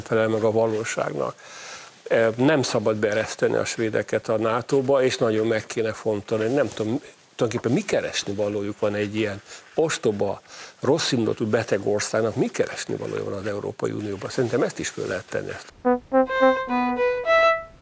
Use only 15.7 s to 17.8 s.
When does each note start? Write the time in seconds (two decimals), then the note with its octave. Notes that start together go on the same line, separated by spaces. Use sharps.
15.85 B3
16.13 C4
16.28 C5
16.41 C4
16.70 B3 B4
16.97 B4
17.26 E5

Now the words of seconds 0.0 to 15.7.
felel meg a valóságnak nem szabad bereszteni a svédeket a NATO-ba, és nagyon meg kéne fontolni. Nem tudom, tulajdonképpen mi keresni valójuk van egy ilyen ostoba, rossz indulatú beteg országnak, mi keresni valója van az Európai Unióban? Szerintem ezt is föl lehet tenni, ezt